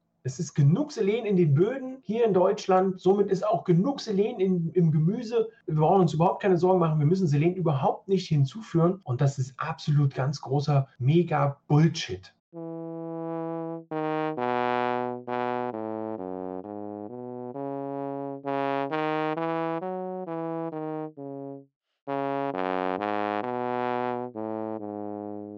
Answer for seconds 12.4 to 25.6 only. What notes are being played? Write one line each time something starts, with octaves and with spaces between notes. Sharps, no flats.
E3
D#3
B2
B2
A2
F#2
G#2
B2
C#3
C#3
D#3
E3
F#3
E3
D#3
C#3
C#3
F#2
G#2
B2
A2
G#2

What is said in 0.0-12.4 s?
es ist genug Selen in den Böden hier in Deutschland. Somit ist auch genug Selen in, im Gemüse. Wir brauchen uns überhaupt keine Sorgen machen. Wir müssen Selen überhaupt nicht hinzuführen. Und das ist absolut ganz großer Mega Bullshit.